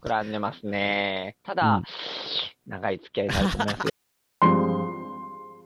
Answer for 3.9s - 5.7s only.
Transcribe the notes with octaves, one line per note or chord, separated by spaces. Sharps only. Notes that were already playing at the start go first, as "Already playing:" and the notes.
G2 F3 G#3 C4 C6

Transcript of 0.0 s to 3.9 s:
膨らんでますね。ただ、うん長い付き合いになると思います。